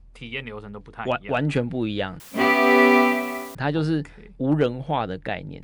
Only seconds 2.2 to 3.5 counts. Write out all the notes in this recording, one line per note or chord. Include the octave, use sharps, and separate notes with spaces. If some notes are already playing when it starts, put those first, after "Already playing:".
B3 C#4 G4 E5